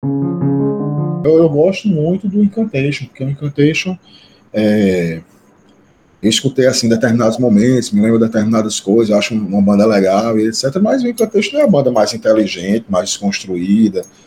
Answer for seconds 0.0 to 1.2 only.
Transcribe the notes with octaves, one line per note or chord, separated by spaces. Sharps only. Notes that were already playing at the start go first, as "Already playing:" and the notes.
C#3
F3
C#3
G#3
D3
F3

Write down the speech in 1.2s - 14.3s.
Eu, eu gosto muito do Incantation, porque o Incantation é, eu escutei assim determinados momentos, me lembro de determinadas coisas, acho uma banda legal e etc. Mas o Incantation não é a banda mais inteligente, mais construída,